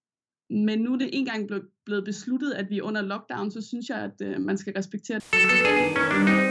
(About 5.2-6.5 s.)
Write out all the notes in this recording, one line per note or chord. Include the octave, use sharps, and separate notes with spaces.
F#3 A4
B3 A4
D4 G#4
D#3
D#3 C#4
G3 D4
C4 D#4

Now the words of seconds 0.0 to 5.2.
Men nu er det engang blevet besluttet, at vi er under lockdown, så synes jeg, at øh, man skal respektere